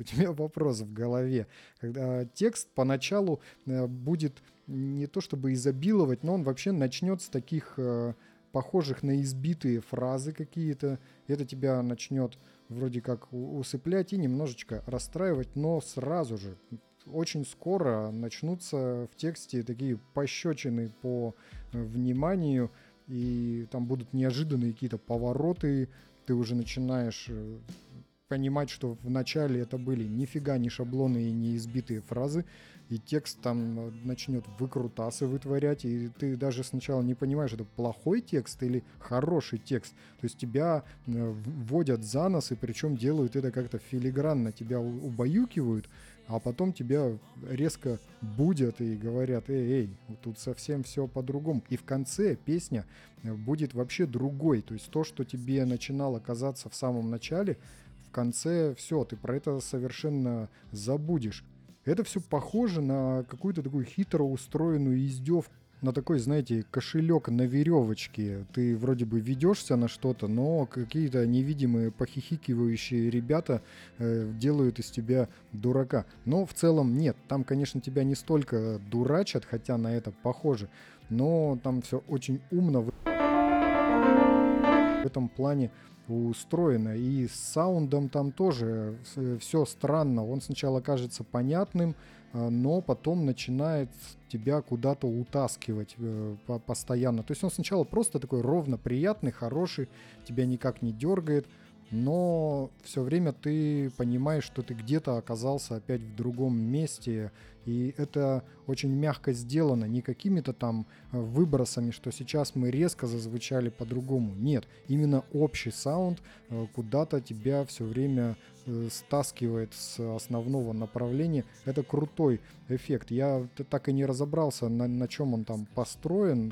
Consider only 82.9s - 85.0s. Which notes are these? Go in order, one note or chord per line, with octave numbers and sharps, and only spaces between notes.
E4
D4
F4
F4
E4
D4
A#3
C4
D4
D4
E4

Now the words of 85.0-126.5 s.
этом плане устроено. И с саундом там тоже э, все странно. Он сначала кажется понятным, э, но потом начинает тебя куда-то утаскивать э, постоянно. То есть он сначала просто такой ровно приятный, хороший, тебя никак не дергает, но все время ты понимаешь, что ты где-то оказался опять в другом месте, и это очень мягко сделано, не какими-то там э, выбросами, что сейчас мы резко зазвучали по-другому. Нет, именно общий саунд э, куда-то тебя все время э, стаскивает с основного направления. Это крутой эффект. Я так и не разобрался, на, на чем он там построен,